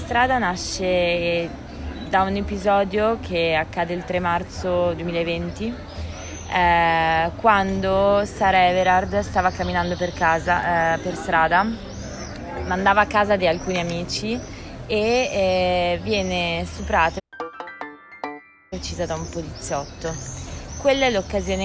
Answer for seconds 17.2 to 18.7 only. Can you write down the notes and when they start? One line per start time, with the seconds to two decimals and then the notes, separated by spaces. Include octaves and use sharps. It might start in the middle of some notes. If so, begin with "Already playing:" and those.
17.33 G6
17.40 E3 D6 F6
17.53 E6 G6
17.60 F3
17.67 G6 B6
17.81 D3 A6 C7
18.12 C7
18.24 D3 B6 D7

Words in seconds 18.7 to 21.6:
e uccisa da un poliziotto. Quella è l'occasione